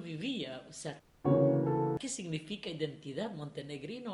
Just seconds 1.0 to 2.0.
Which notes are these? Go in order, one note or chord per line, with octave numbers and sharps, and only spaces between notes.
D2 C#3 E3 A#3 C#4 C#5
A4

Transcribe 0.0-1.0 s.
vivía. O sea,